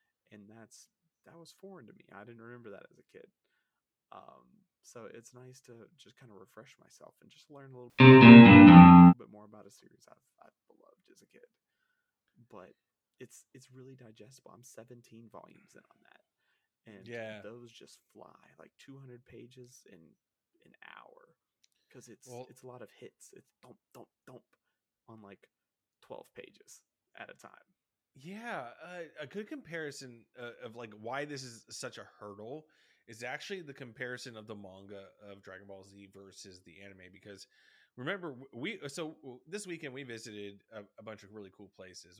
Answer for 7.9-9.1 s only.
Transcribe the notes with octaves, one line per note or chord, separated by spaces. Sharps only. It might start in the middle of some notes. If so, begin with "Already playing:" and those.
C3
A#2
G2
F2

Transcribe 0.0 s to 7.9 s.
and that's that was foreign to me. I didn't remember that as a kid. Um, so it's nice to just kind of refresh myself and just learn a little